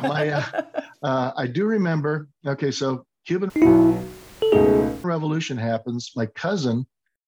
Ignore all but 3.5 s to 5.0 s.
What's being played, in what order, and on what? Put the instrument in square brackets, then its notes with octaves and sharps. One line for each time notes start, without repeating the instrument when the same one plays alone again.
[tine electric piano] D#4
[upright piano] B1 B2 F#3 [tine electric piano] E4
[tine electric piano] A4
[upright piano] C#2 B2 A3 D#4 [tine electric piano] G#4